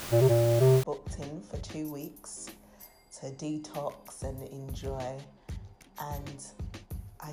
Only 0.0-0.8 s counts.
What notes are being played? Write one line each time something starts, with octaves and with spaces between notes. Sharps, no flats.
A#2
C3
A#2
C3